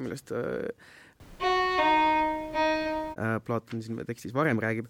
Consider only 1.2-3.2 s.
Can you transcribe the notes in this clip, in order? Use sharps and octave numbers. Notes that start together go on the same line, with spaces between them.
F#4
D#4
D#4